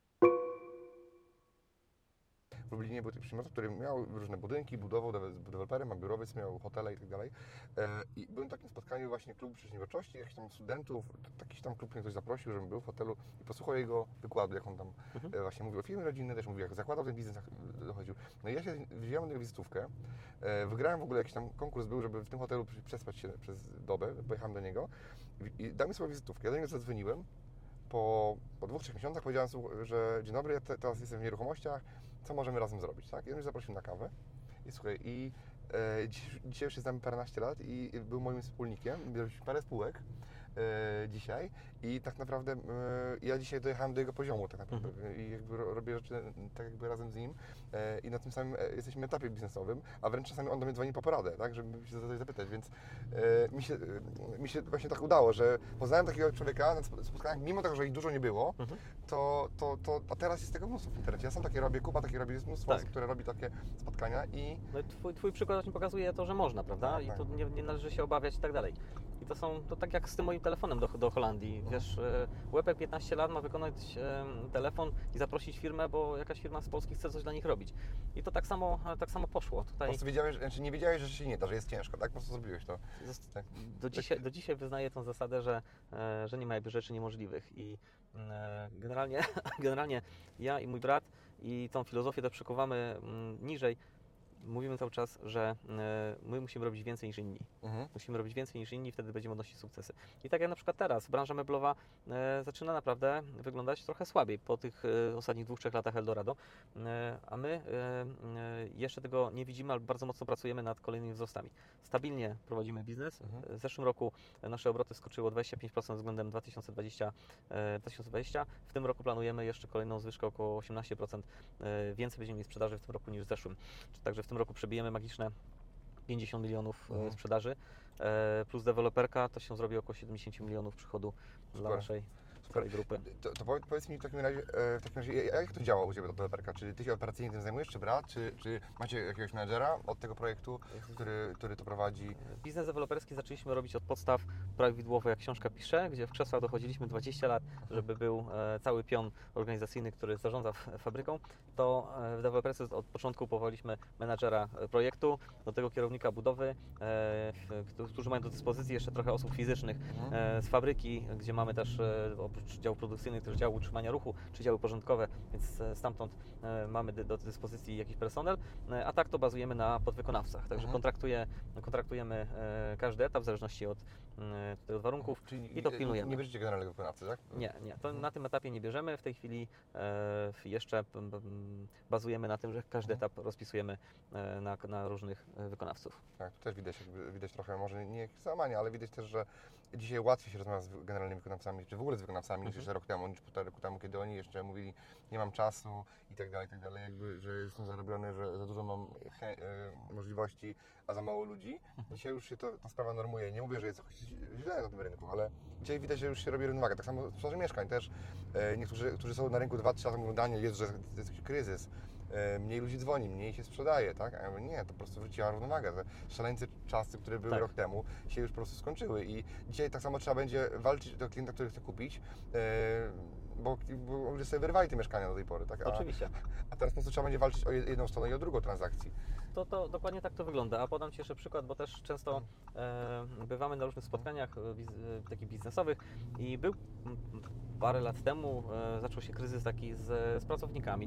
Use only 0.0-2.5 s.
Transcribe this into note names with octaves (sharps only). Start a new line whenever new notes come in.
F4 B4 C#6 D7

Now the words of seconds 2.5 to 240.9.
W Lublinie był taki przedsiębiorca, który miał różne budynki, budował, dewe- deweloperem, ma biurowiec, miał hotele i tak dalej. E, I byłem na takim spotkaniu właśnie klubu przedsiębiorczości, jakichś tam studentów, jakiś tam klub mnie ktoś zaprosił, żebym był w hotelu i posłuchał jego wykładu, jak on tam e, właśnie mówił o firmie rodzinnej, też mówił, jak zakładał ten biznes, jak dochodził. No i ja się wziąłem na wizytówkę, wygrałem w ogóle jakiś tam konkurs był, żeby w tym hotelu przespać się przez dobę, pojechałem do niego i, dał mi swoją wizytówkę. Ja do niego zadzwoniłem, po, po dwóch, trzech miesiącach powiedziałem, że dzień dobry, ja te, teraz jestem w nieruchomościach, co możemy razem zrobić, tak? I on mnie zaprosił na kawę i słuchaj, i e, dzisiaj już jest z nami paręnaście lat i był moim wspólnikiem, mieliśmy parę spółek dzisiaj i tak naprawdę e, ja dzisiaj dojechałem do jego poziomu tak naprawdę i jakby ro, robię rzeczy tak jakby razem z nim e, i na tym samym e, jesteśmy etapie biznesowym, a wręcz czasami on do mnie dzwoni po poradę, tak, żeby się za coś zapytać, więc e, mi, się, e, mi się właśnie tak udało, że poznałem takiego człowieka na sp- spotkaniach, mimo tego, że ich dużo nie było, to, to, to, a teraz jest tego mnóstwo w internecie. Ja sam takie robię, Kuba takie robi, jest mnóstwo Tak. osób, które robi takie spotkania i No i twój, twój przykład właśnie pokazuje to, że można, prawda? Tak, I tak. to nie, nie należy się obawiać i tak dalej. I to są, to tak jak z tym moim telefonem do, do Holandii. No. Wiesz, e, Łepek 15 lat ma wykonać e, telefon i zaprosić firmę, bo jakaś firma z Polski chce coś dla nich robić. I to tak samo, tak samo poszło. po Tutaj prostu wiedziałeś, znaczy nie wiedziałeś, że się nie da, że jest ciężko, tak? Po prostu zrobiłeś to. Tak. do, dzisiaj, do dzisiaj wyznaję tą zasadę, że, e, że nie ma jakby rzeczy niemożliwych. I e, generalnie, generalnie ja i mój brat i tą filozofię to przekuwamy mm, niżej. Mówimy cały czas, że e, my musimy robić więcej niż inni. Mhm. Musimy robić więcej niż inni, wtedy będziemy odnosić sukcesy. I tak jak na przykład teraz, branża meblowa e, zaczyna naprawdę wyglądać trochę słabiej po tych e, ostatnich dwóch, trzech latach Eldorado, a my jeszcze tego nie widzimy, ale bardzo mocno pracujemy nad kolejnymi wzrostami. Stabilnie prowadzimy biznes. Mhm. W zeszłym roku nasze obroty skoczyły o 25% względem 2020, e, 2020. W tym roku planujemy jeszcze kolejną zwyżkę około 18%. E, Więcej będziemy mieli sprzedaży w tym roku niż w zeszłym. Także w tym roku przebijemy magiczne 50 milionów e, Mhm. sprzedaży, e, plus deweloperka to się zrobi około 70 milionów przychodu dla Super. naszej całej grupy. To, to powiedz- powiedz mi w takim razie, e, w takim razie jak to działa u Ciebie deweloperka? Czy Ty się operacyjnie tym zajmujesz, czy brat? Czy, czy macie jakiegoś menedżera od tego projektu, który, który to prowadzi? Biznes deweloperski zaczęliśmy robić od podstaw prawidłowo, jak książka pisze, gdzie w krzesłach dochodziliśmy 20 lat, żeby był e, cały pion organizacyjny, który zarządza fabryką. To e, w deweloperce od początku powołaliśmy menadżera e, projektu, do tego kierownika budowy, którzy mają do dyspozycji jeszcze trochę osób fizycznych e, z fabryki, gdzie mamy też oprócz działu produkcyjnych też dział utrzymania ruchu, czy działy porządkowe, więc stamtąd mamy do dyspozycji jakiś personel, a tak to bazujemy na podwykonawcach. Także Mhm. kontraktuje, kontraktujemy każdy etap w zależności od, od warunków i to pilnujemy. Nie bierzecie generalnego wykonawcy, tak? Nie, nie, to na tym etapie nie bierzemy. W tej chwili e, jeszcze bazujemy na tym, że każdy Mhm. etap rozpisujemy e, na, na różnych e, wykonawców. Tak, tu też widać, widać trochę, może nie załamanie, ale widać też, że dzisiaj łatwiej się rozmawia z generalnymi wykonawcami, czy w ogóle z wykonawcami niż Mhm. jeszcze rok temu, niż półtora roku temu, kiedy oni jeszcze mówili, nie mam czasu i tak dalej, i tak dalej, jakby, że jestem zarobiony, że za dużo mam możliwości, a za mało ludzi. Mhm. Dzisiaj już się to, ta sprawa normuje. Nie mówię, że jest źle na tym rynku, ale dzisiaj widać, że już się robi równowaga. Tak samo w sprzedaży mieszkań też. E, niektórzy, którzy są na rynku 2-3 lata mówią, Daniel, jest, że jest jakiś kryzys. E, mniej ludzi dzwoni, mniej się sprzedaje, tak? A ja mówię, nie, to po prostu wróciła równowaga. Te szaleńce czasy, które były Tak. rok temu, się już po prostu skończyły i dzisiaj tak samo trzeba będzie walczyć do klienta, który chce kupić, e, bo, bo ludzie sobie wyrwali te mieszkania do tej pory, tak? A, Oczywiście. A teraz po prostu trzeba będzie walczyć o jed- jedną stronę i o drugą transakcji. To, to dokładnie tak to wygląda. A podam Ci jeszcze przykład, bo też często e, bywamy na różnych spotkaniach e, biz, takich biznesowych i był parę lat temu e, zaczął się kryzys taki z, z pracownikami.